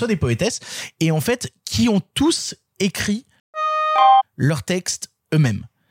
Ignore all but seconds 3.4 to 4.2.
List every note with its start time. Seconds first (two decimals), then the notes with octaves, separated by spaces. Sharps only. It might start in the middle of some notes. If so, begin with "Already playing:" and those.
3.56 D#5
3.96 G5 C6